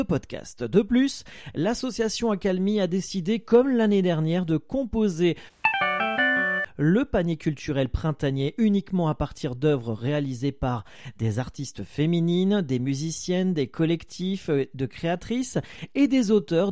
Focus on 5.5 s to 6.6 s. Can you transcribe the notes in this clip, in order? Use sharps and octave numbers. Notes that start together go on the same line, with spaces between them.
A5
G5
F#3 D5 F#5
A3 E5 G5
C4 D5 F#5
F#3